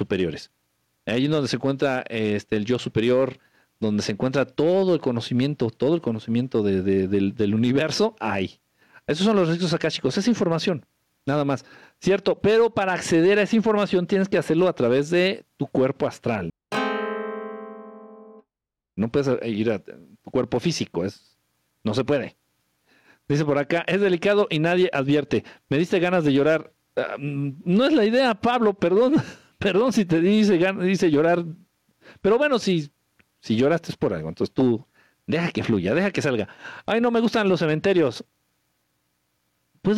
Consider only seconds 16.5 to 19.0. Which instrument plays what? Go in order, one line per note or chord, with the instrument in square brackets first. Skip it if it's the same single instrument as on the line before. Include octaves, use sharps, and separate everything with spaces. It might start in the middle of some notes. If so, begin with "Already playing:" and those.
[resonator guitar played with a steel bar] G#3 A3 C4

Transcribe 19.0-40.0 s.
no puedes ir a tu cuerpo físico, es no se puede. Dice por acá, es delicado y nadie advierte. Me diste ganas de llorar. Ah, mm, no es la idea, Pablo, perdón. Perdón si te dice, dice llorar. Pero bueno, si, si lloraste es por algo. Entonces tú deja que fluya, deja que salga. Ay, no me gustan los cementerios. Pues